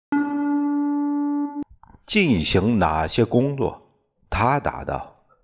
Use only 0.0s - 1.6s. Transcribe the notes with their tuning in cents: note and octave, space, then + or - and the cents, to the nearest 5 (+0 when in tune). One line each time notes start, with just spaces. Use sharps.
D4 -25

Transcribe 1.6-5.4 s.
进行哪些工作。”他答道。